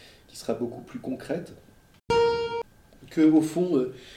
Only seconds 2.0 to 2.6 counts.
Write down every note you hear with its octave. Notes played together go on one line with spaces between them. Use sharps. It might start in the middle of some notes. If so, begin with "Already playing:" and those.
A#4